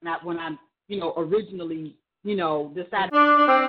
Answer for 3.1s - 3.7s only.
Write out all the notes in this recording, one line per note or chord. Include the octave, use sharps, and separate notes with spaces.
D4
D4
C4